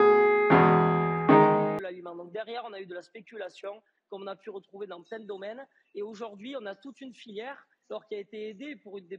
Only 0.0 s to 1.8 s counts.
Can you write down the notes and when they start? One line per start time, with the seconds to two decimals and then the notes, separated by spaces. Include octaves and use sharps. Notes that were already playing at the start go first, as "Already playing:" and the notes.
Already playing: B2 A3 G#4
0.50 E2 B2 G#3
1.29 D#3 G#3 D#4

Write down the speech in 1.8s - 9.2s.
l'aliment. Donc derrière, on a eu de la spéculation, comme on a pu retrouver dans plein de domaines. Et aujourd'hui, on a toute une filière alors qui a été aidée pour une des